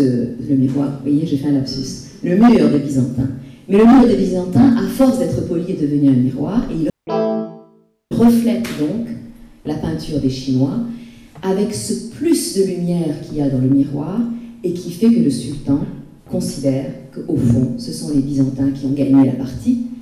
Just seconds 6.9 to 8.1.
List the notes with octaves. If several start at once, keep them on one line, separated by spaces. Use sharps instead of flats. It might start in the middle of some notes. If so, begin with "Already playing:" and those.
E3 A3 E4 G4